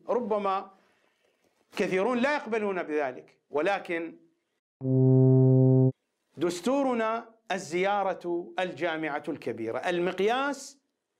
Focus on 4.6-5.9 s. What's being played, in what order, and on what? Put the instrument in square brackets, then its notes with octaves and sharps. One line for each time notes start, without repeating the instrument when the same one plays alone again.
[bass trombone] C3